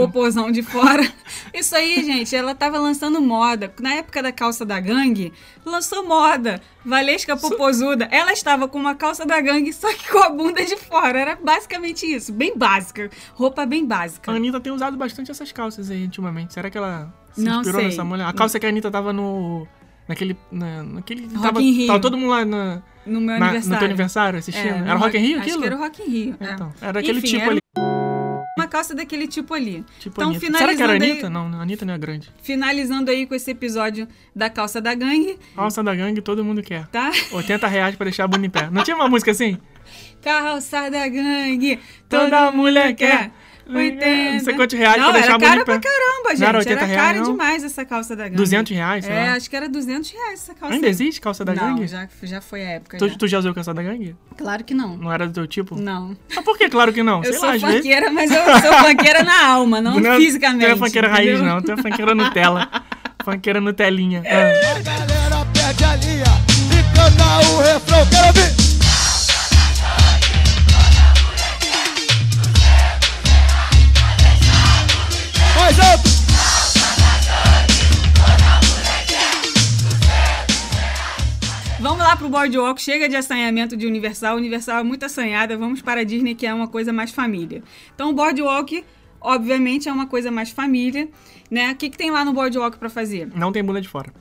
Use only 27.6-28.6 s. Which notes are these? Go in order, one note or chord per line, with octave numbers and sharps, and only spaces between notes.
C#3 G#3 F4 F#4 F#5